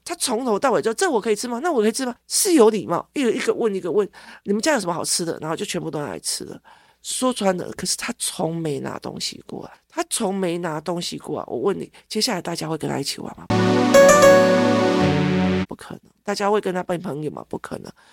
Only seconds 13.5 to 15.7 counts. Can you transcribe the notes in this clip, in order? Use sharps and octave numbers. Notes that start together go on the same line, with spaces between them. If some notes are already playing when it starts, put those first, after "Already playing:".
Already playing: A2 F#3 B3 D4 F#4
C#5
D5
C#5
F#2 D3 F#3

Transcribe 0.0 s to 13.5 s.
他从头到尾就这我可以吃吗？那我可以吃吗？是有礼貌，一个一个问一个问，你们家有什么好吃的？然后就全部都拿来吃了。说穿了，可是他从没拿东西过来，他从没拿东西过来。我问你，接下来大家会跟他一起玩吗？